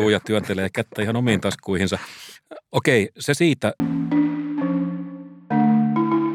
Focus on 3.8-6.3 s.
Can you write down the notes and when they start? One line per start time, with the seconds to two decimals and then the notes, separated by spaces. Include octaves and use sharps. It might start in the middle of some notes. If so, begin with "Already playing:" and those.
Already playing: E3 A#3 C#4
4.12 D4
4.58 F3 C#4
5.50 D3 A3 D4
5.96 E4
6.12 E4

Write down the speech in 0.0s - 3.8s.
Joo, ja työntelee kättä ihan omiin taskuihinsa. Okei, se siitä.